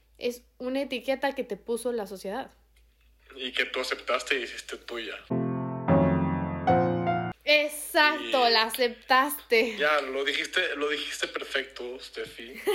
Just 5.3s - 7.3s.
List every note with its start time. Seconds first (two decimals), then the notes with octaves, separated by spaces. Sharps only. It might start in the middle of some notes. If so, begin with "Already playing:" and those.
Already playing: C3 F3 A3 C4
5.88 F2 D#3 F#3 A3 C#4
6.67 A#2 F3 C4 F#5
7.07 F5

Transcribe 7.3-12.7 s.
Exacto, la aceptaste. Ya, lo dijiste, lo dijiste perfecto, Steffi,